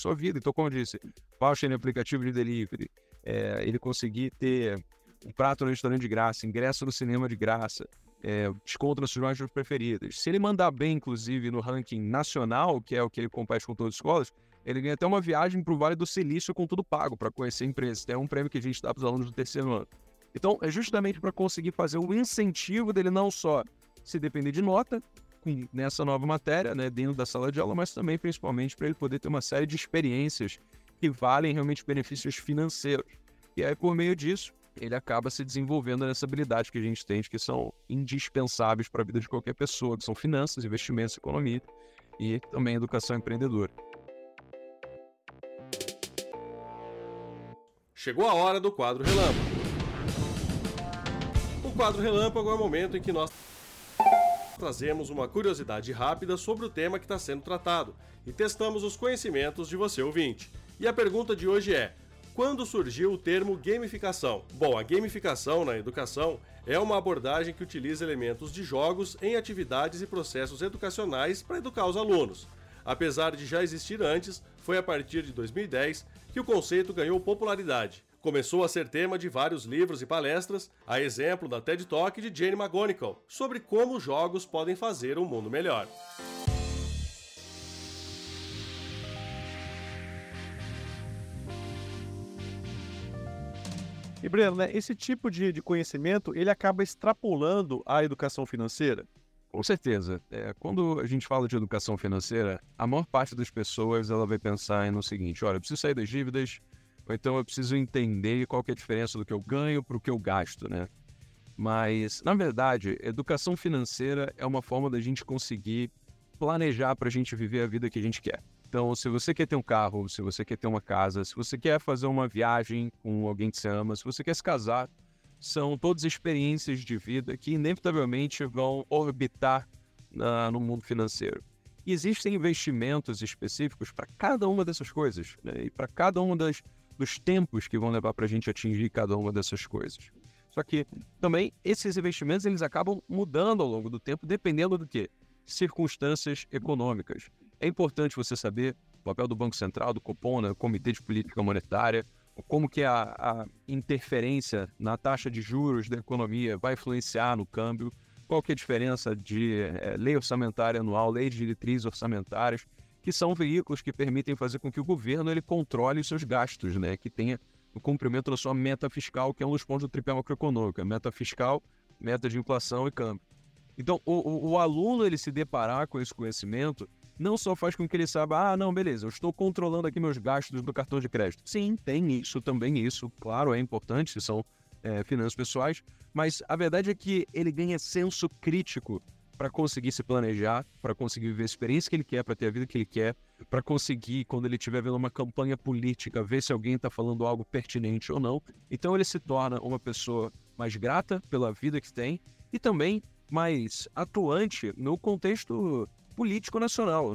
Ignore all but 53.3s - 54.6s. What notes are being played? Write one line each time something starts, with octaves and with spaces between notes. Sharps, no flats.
A5
G5
F5